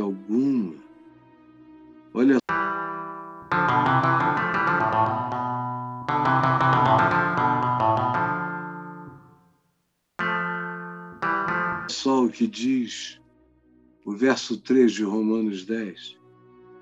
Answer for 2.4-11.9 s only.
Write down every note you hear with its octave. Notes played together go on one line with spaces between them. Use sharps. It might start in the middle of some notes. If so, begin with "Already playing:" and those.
E3 G3
D3 F3
B2 D3
C3 E3
C3 E3
D3 F3
F3 A3
E3 G3
D3 F3
A2
A2
B2
B2
B2 D3
C3 E3
C3 E3
C3 E3
B2 D3
A2 C3
D3 F3
D3 F3
B2 D3
B2
A2
B2
D3 F3
F3 A3
E3 G3
F3 A3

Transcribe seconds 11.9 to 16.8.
só o que diz o verso 3 de Romanos 10.